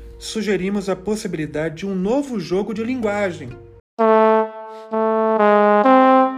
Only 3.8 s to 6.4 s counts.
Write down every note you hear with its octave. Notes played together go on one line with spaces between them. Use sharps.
A3
A3
G#3
C4